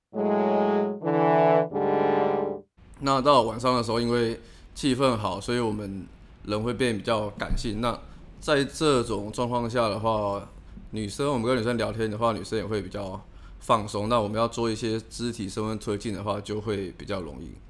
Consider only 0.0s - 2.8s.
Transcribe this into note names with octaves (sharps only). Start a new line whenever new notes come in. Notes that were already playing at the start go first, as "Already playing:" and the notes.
A2 F#3 G#3
D3 E3
D2 G#2 D3 G3 G#3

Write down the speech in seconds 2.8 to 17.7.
那到晚上的时候，因为气氛好，所以我们人会变比较感性。那在这种状况下的话，女生，我们跟女生聊天的话，女生也会比较放松。那我们要做一些肢体升温推进的话，就会比较容易。